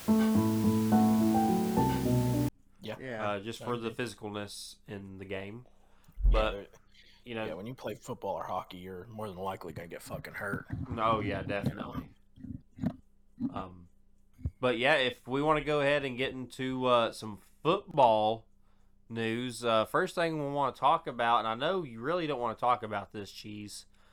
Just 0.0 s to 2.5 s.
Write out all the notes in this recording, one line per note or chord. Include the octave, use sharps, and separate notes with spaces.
A3
A2
A2
A3 F#5
E4
G5
F#3
C2 A5
B2
D4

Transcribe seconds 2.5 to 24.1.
Yeah, Yeah, uh, just for the agree. physicalness in the game. But they're- you know, yeah, when you play football or hockey, you're more than likely gonna get fucking hurt. Oh yeah, definitely. Um, but yeah, if we want to go ahead and get into uh, some football news, uh, first thing we want to talk about, and I know you really don't want to talk about this, cheese,